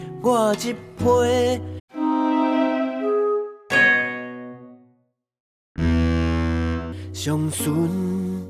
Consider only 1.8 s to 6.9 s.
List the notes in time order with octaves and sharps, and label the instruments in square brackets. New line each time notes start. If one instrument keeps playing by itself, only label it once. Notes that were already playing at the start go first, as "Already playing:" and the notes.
[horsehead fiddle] C4 E5 [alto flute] D#4
[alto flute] G#4
[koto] B2 C#5 D#5
[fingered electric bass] E2